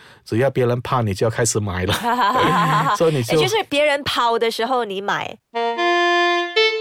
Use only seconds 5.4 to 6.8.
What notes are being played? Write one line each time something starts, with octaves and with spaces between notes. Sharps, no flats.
A#3
F4
A4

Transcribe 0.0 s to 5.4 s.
只要别人怕，你就要开始买了。所以你就就是别人抛的时候你买。